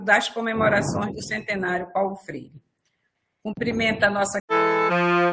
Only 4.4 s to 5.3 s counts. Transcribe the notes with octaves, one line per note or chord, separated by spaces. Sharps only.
E3 G#3 E4 A4
F3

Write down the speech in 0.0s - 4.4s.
das comemorações do centenário Paulo Freire. Cumprimento a nossa